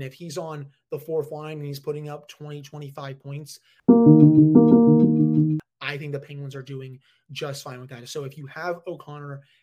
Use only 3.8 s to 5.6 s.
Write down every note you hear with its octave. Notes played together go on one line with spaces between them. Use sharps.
A#3
D#3
D#3
D#3
A#3
A#3
D#3
A#3
D#3
D#3